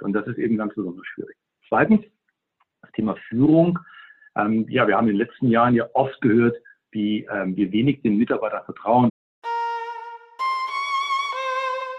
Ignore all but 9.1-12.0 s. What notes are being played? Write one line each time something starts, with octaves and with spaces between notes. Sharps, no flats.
A#4
C6
C#6
C5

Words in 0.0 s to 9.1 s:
Und das ist eben ganz besonders schwierig. Zweitens, das Thema Führung. Ähm, ja, wir haben in den letzten Jahren ja oft gehört, wie ähm, wir wenig den Mitarbeitern vertrauen.